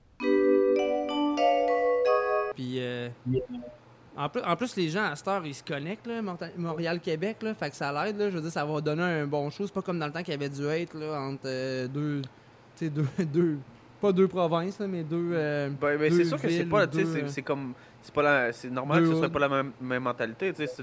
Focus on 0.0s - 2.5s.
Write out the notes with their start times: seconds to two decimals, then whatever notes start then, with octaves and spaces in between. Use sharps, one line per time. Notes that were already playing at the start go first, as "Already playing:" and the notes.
0.20 B3 D4 G4 B4
0.76 D5 F#5
1.09 D4 A5
1.37 B4 C#5 D#5 F5
1.68 B4 C#6
2.05 G#4 D#5 F#5 C#6 D#6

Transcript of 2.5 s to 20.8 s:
Puis. euh, En plus, en plus, les gens à cette heure, ils se connectent, Montréal-Québec, là. Fait que ça l'aide, là. Je veux dire, ça va donner un bon show. C'est pas comme dans le temps qu'il y avait du hate, là, entre euh, deux. Tu sais, deux, deux. Pas deux provinces, là, mais deux. euh, Ben, ben, c'est sûr que c'est pas, tu sais, c'est- euh, c'est comme, c'est pas la, c'est normal que ce soit pas la même, même mentalité, tu sais, c'est